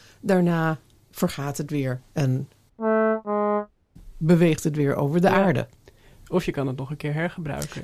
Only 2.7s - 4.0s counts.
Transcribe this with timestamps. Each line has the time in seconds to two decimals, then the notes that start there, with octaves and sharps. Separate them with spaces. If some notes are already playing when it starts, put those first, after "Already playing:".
2.81 A3
3.26 G#3